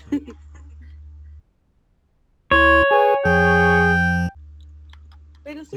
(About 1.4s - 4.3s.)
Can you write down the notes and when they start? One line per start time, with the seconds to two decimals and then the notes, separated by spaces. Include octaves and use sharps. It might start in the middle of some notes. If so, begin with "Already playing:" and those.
2.51 D2 E4 C#5 C6
2.91 G#4 B4 G#5
3.25 F2 F3 G#4 G5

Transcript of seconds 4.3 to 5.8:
Pero sí.